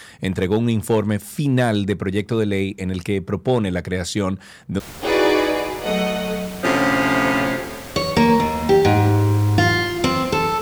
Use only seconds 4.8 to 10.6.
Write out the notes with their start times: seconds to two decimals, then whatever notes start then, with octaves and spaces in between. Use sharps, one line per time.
5.02 D#4 E4 F#4 G#4 B4 D5
5.82 F#3 A3 D#5 F#5
6.64 D2 A2 C3 F3 C#4
7.96 C#5
8.17 A#3
8.40 D#2
8.69 G4
8.85 G#2
9.58 F4
10.04 C4
10.32 A4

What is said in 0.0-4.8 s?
entregó un informe final de proyecto de ley en el que propone la creación de